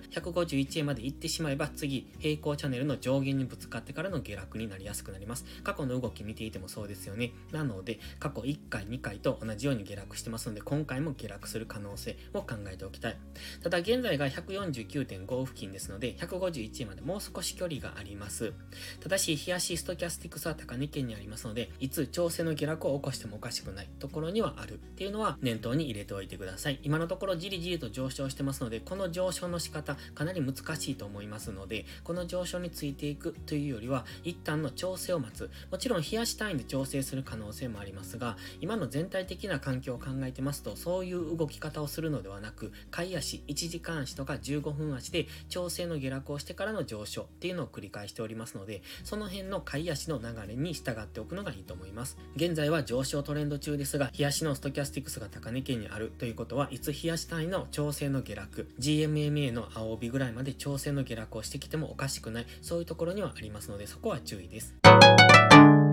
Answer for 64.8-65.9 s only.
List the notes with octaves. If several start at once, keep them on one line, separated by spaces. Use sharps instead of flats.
A2 F#3 B3 F#5
G#5
F#5
D5 E5
D3 G#3 D4 D5